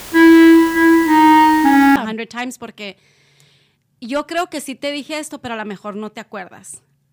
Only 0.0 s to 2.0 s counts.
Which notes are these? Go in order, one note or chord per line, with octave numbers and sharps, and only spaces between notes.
E4
E4
D#4
C#4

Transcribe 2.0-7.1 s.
a hundred times porque yo creo que sí te dije esto, pero a lo mejor no te acuerdas.